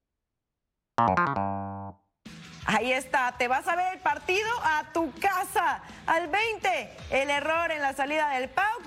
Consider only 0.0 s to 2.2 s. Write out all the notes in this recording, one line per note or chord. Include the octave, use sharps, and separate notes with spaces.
A#2
F#2
F3
C#3
G2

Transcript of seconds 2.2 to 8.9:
Ahí está, te vas a ver el partido a tu casa. Al 20, el error en la salida del PAUC.